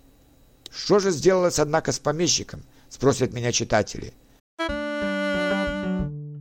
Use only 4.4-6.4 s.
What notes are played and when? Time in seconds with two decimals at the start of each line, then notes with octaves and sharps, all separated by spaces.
4.59 E4
4.69 A3 D4
5.01 G3
5.34 F#3
5.50 G3
5.67 G3
5.83 F#3
5.99 D3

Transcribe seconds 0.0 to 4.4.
«Что же сделалось, однако, с помещиком?»– спросят меня читатели.